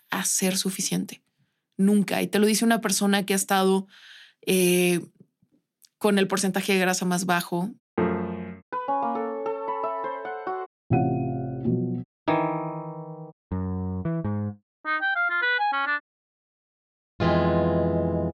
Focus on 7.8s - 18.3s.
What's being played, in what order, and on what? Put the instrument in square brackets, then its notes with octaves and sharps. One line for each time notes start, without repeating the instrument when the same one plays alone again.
[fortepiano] F#2 F3 A3
[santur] B4
C#4
A#3
A4
A4
B5
E5
C5
F#5
F#4
[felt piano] A1 C3 F4 F5 F#5 D#7
B2 F3 F#3
[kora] D#3 E3
[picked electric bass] F#2
E3
G#2
[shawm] D#4
G5
F5
F4
B4
G#5
C#4
D4
[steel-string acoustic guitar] F2 B2 E3 G#3 F4